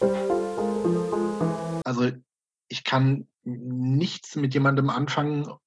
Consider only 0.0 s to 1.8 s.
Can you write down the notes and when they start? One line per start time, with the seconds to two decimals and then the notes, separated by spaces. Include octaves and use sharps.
0.01 G3 C5
0.29 F4 A4
0.57 G#3 A#4
0.76 A4
0.84 F3
0.94 A4
1.12 G#3
1.41 E3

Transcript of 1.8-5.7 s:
Also ich kann nichts mit jemandem anfangen